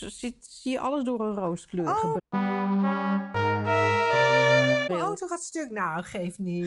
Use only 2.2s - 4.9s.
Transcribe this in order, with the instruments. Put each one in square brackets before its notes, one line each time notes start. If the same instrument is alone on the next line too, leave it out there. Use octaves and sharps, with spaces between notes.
[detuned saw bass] G3 [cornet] B3
[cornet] C#4
[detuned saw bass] G#2 [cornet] A#4
[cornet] A#4 [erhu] E5
[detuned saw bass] C3 [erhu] D5